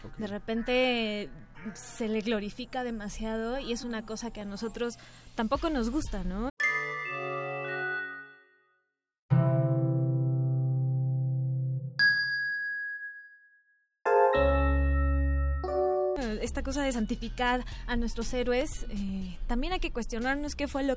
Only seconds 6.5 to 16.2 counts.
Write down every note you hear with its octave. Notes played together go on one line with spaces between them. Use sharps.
D3 B4 D6 D#6 A6 B6 C7
C#3 C#4 F#4 E7
F#6 A#6
C3 E3
G#6
G#4 A#4 C5 F5 G#5 A5
C#2 C#3 C#4 E6 A#6
F#4 D5